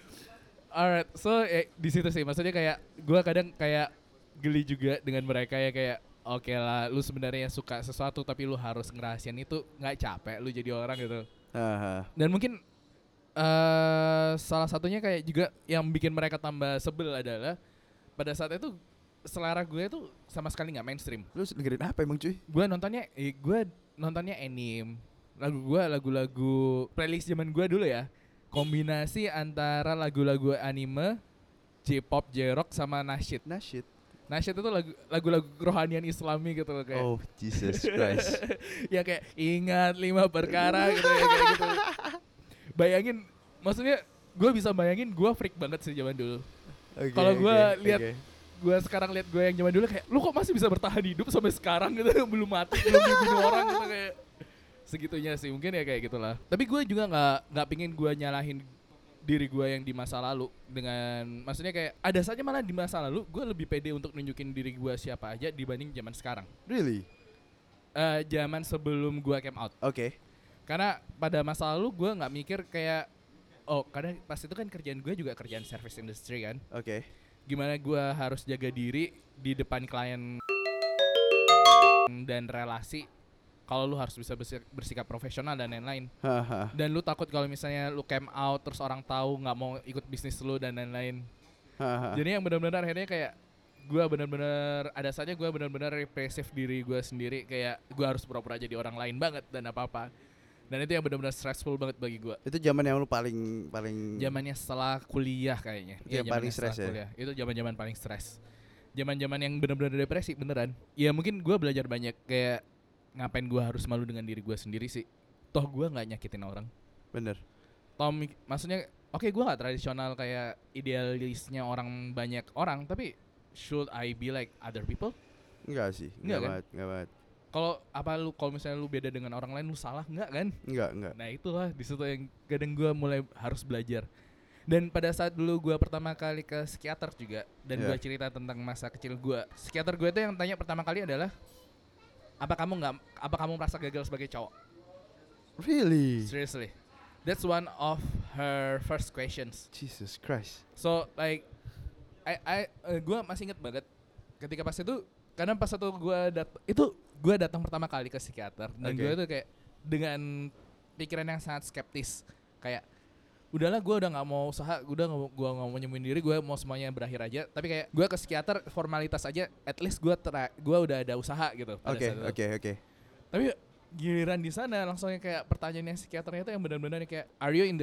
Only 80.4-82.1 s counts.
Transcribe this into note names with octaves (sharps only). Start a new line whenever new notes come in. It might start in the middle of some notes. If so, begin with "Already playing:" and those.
Already playing: E6
G4
E5
E5
C#5
A#4
G4
F5 D#6
F5 C#6
D6
G4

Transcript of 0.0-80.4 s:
Alright, so eh, di situ sih maksudnya kayak gue kadang kayak geli juga dengan mereka ya kayak oke lah, lu sebenarnya suka sesuatu tapi lu harus ngerahasian itu nggak capek lu jadi orang gitu. Aha. Dan mungkin eh salah satunya kayak juga yang bikin mereka tambah sebel adalah pada saat itu selera gue tuh sama sekali nggak mainstream Lu dengerin apa emang cuy? gue nontonnya eh, gue nontonnya anime lagu gue lagu-lagu playlist zaman gue dulu ya kombinasi antara lagu-lagu anime J-pop, J-rock sama nasyid. Nasyid. Nasyid itu lagu lagu-lagu kerohanian Islami gitu loh kayak. Oh Jesus Christ. ya kayak ingat lima perkara gitu ya kayak gitu. Bayangin maksudnya gue bisa bayangin gue freak banget sih zaman dulu. Oke, Kalau gue oke, lihat oke. gue sekarang lihat gue yang zaman dulu kayak lu kok masih bisa bertahan hidup sampai sekarang gitu belum mati belum dibunuh orang gitu kayak segitunya sih mungkin ya kayak gitulah tapi gue juga nggak nggak pingin gue nyalahin diri gue yang di masa lalu dengan maksudnya kayak ada saja malah di masa lalu gue lebih pede untuk nunjukin diri gue siapa aja dibanding zaman sekarang Really? Eh zaman sebelum gue came out Oke. karena pada masa lalu gue nggak mikir kayak oh karena pas itu kan kerjaan gue juga kerjaan service industry kan Oke. gimana gue harus jaga diri di depan klien